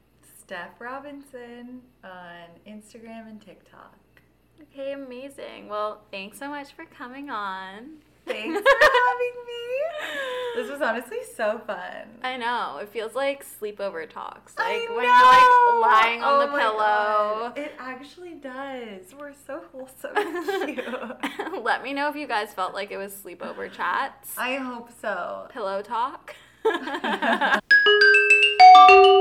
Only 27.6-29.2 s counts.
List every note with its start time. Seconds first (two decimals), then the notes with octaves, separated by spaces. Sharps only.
27.71 G#6
27.86 G#4
28.01 G6
28.14 E7
28.30 E7
28.43 F7
28.60 F#5
28.75 D6
28.89 G4
29.04 F#7